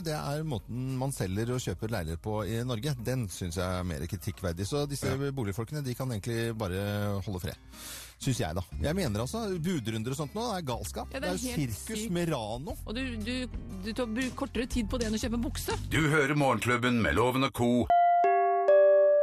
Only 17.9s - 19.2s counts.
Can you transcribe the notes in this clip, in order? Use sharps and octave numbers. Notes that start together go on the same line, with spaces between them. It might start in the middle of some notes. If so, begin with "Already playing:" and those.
Already playing: F5
G4
D5